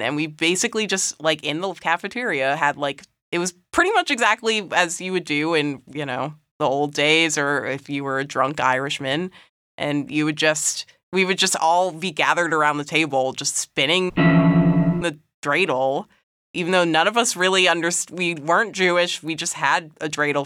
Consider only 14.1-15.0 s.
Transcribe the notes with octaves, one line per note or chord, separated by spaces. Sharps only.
D3 E3 F3 C#4 E5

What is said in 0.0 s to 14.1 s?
And we basically just like in the cafeteria had like it was pretty much exactly as you would do in, you know, the old days or if you were a drunk Irishman. And you would just we would just all be gathered around the table just spinning